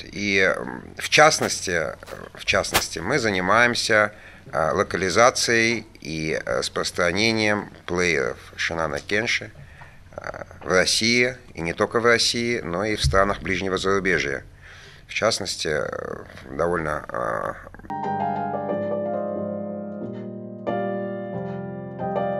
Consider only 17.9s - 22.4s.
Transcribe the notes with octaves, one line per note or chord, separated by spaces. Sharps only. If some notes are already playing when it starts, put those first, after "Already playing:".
Already playing: G2 D3 G#3 G5 A#5
G2 D3 G#3 G5 A#5
F5 G#5
F5 G#5
D5
G#2 F3 G#3 D5
D5
F5
C5 D#5
G#2 F3 G#3
A#2 G3
A#2 G3 D5 F5
F2 C3 G3
F2 C3 G3 D#5 G5
D5 F5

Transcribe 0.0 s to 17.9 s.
И в частности, в частности, мы занимаемся а, локализацией и распространением плееров Shinano Kenshi а, в России, и не только в России, но и в странах ближнего зарубежья. В частности, довольно